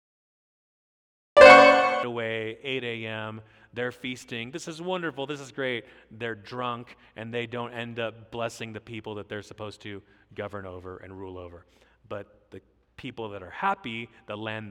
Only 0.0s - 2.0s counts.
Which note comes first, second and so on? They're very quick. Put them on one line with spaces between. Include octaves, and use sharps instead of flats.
D5 C5 F#5 C#6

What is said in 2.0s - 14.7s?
away, 8 a.m. They're feasting. This is wonderful. This is great. They're drunk and they don't end up blessing the people that they're supposed to govern over and rule over. But the people that are happy, the land